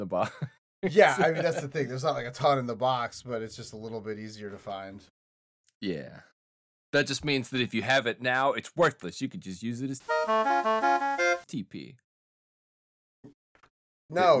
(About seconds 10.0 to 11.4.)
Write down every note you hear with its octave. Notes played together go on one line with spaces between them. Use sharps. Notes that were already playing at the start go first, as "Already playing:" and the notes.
A#4 D#5
A3
C#4 F4
A3
C#4 F4
C#4
F4 C5 F5